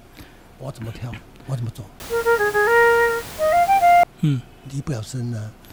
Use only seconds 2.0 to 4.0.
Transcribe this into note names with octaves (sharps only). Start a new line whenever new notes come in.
A#4
A#4
G#4
G#4
A#4
D#5
F5
G5
F5